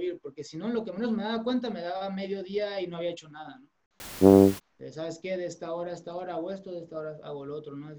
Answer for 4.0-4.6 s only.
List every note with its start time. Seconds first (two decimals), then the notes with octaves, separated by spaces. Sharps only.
4.22 G2